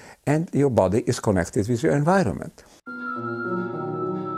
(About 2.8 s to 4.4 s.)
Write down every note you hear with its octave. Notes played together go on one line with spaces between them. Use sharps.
B3 F6
E6
A#2
F6
F#3 E6
D#3 E6
F#3